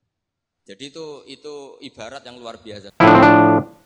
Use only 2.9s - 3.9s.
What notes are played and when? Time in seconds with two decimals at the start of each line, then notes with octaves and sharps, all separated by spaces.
3.00 F3 E4
3.03 A2 D4
3.15 C4
3.22 D4